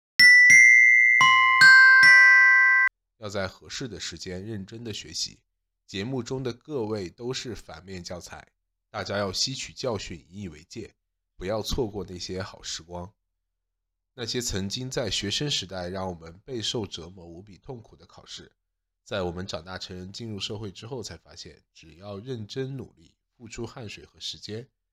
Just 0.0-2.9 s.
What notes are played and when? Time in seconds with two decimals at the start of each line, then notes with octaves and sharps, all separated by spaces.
0.19 B6
0.50 C7
1.21 C6
1.61 G6
2.03 B6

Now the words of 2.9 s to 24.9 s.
要在合适的时间认真的学习。节目中的各位都是反面教材，大家要吸取教训，引以为戒，不要错过那些好时光。那些曾经在学生时代让我们备受折磨、无比痛苦的考试，在我们长大成人、进入社会之后，才发现，只要认真努力、付出汗水和时间，